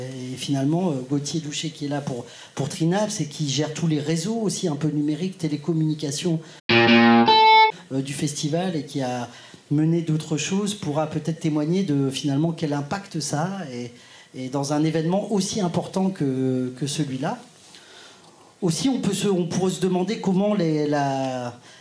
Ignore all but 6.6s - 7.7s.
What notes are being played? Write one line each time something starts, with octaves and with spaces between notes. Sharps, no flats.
A#2
A#2
A4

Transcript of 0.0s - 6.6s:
Et finalement, euh, Gauthier Doucher qui est là pour, pour Trinaps et qui gère tous les réseaux aussi un peu numériques, télécommunications